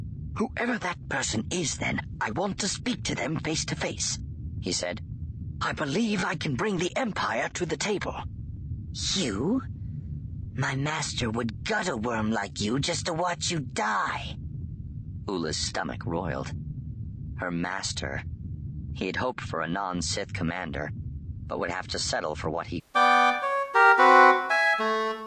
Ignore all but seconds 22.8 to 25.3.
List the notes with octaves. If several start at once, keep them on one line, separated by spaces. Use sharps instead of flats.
B3 D5 G5 D6
C#5
G4 A#4
C4 F#4 B4
E5 G#5
A3